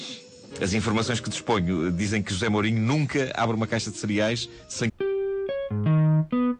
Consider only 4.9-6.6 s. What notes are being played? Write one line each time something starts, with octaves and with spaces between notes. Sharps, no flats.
G4
C#5
G#2
D#3
B3